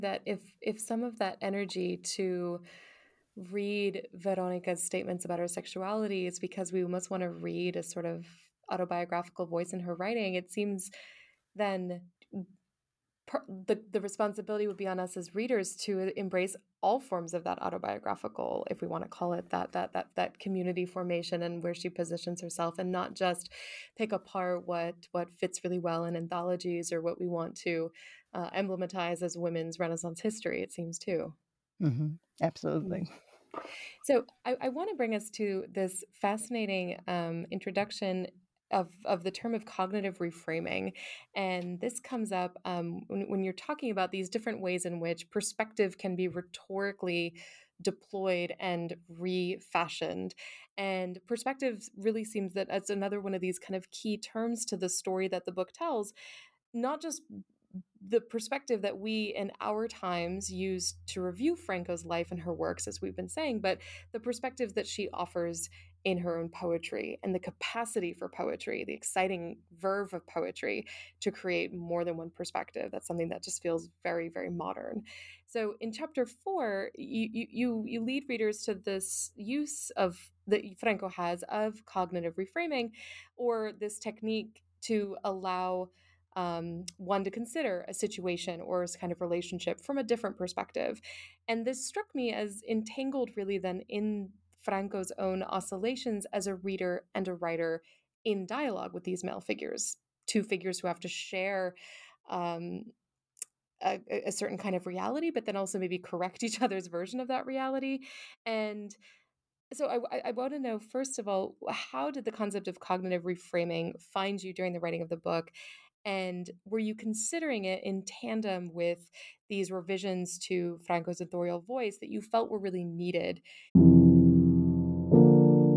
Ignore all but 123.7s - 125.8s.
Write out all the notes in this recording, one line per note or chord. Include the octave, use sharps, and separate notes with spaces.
F2 C3 E3
D3 F3 A#3 D4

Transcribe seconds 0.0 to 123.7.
that if if some of that energy to read Veronica's statements about her sexuality is because we must want to read a sort of autobiographical voice in her writing, it seems then mm, the, the responsibility would be on us as readers to embrace all forms of that autobiographical if we want to call it that that that that community formation and where she positions herself and not just pick apart what what fits really well in anthologies or what we want to uh, emblematize as women's renaissance history it seems too. Mm-hmm. absolutely. So I, I want to bring us to this fascinating um, introduction of, of the term of cognitive reframing. And this comes up um, when, when you're talking about these different ways in which perspective can be rhetorically deployed and refashioned. And perspective really seems that it's another one of these kind of key terms to the story that the book tells, not just the perspective that we in our times use to review Franco's life and her works, as we've been saying, but the perspective that she offers in her own poetry and the capacity for poetry, the exciting verve of poetry to create more than one perspective. That's something that just feels very, very modern. So in chapter four, you you you lead readers to this use of that Franco has of cognitive reframing, or this technique to allow um, one to consider a situation or a kind of relationship from a different perspective. And this struck me as entangled, really, then in Franco's own oscillations as a reader and a writer in dialogue with these male figures, two figures who have to share. Um, a, a, certain kind of reality, but then also maybe correct each other's version of that reality. And so I, I want to know, first of all, how did the concept of cognitive reframing find you during the writing of the book? And were you considering it in tandem with these revisions to Franco's authorial voice that you felt were really needed